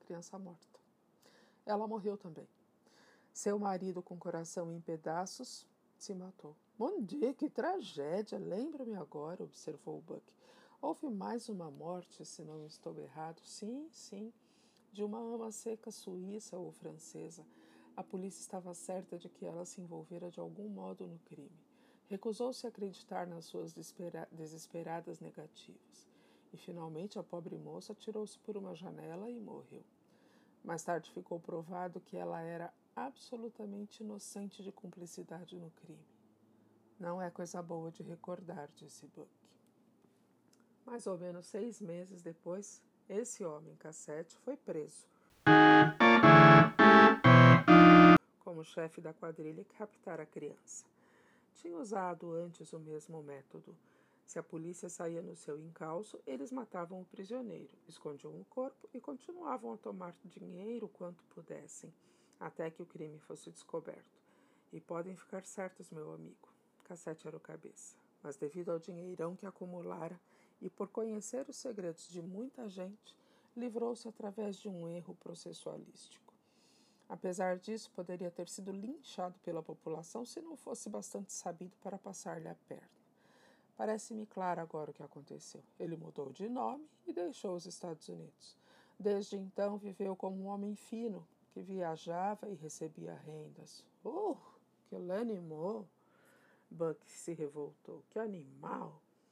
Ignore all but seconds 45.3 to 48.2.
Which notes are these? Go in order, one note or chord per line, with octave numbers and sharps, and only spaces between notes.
D#3 F#4 G#4
A#3 F4 C#5 D5 A5
D3 E3 A3 E4 G#4 C#5
G#3 A3 C#4 E4 G4 A4
B2 E3 C5 C#5 G5
F3 D4 D#4 F4